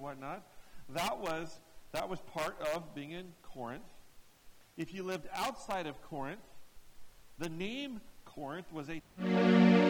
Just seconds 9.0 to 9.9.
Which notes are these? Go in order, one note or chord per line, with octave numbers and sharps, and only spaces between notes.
F#3 A#3 D4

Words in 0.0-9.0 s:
whatnot. That was, that was part of being in Corinth. If you lived outside of Corinth, the name Corinth was a